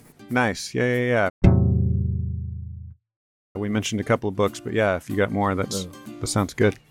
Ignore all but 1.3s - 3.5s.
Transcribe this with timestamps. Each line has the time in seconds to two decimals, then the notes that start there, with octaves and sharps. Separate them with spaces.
1.44 E2 A2 C3 F#3